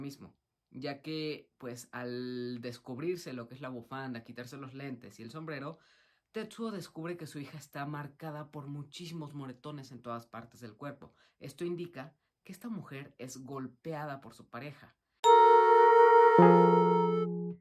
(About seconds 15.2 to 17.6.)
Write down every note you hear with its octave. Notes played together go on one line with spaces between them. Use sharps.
F#4 A4 A#4 A#5
F3 G#4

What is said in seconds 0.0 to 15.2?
mismo ya que pues al descubrirse lo que es la bufanda, quitarse los lentes y el sombrero, Tetsuo descubre que su hija está marcada por muchísimos moretones en todas partes del cuerpo. Esto indica que esta mujer es golpeada por su pareja.